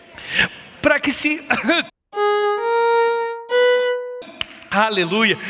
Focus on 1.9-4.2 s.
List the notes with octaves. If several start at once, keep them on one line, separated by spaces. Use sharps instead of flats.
G#4
A#4
B4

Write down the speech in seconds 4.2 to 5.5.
Aleluia.